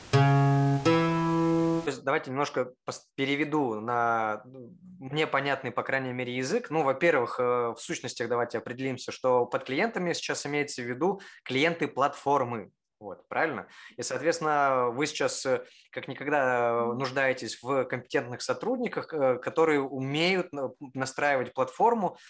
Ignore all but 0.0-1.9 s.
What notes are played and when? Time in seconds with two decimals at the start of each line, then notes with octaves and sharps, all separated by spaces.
0.13 C#3
0.86 E3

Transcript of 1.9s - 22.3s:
есть давайте немножко переведу на ну, мне понятный, по крайней мере, язык. Ну, во-первых, э, в сущностях давайте определимся, что под клиентами сейчас имеется в виду клиенты платформы. Вот, правильно? И, соответственно, вы сейчас э, как никогда нуждаетесь в компетентных сотрудниках, э, которые умеют настраивать платформу,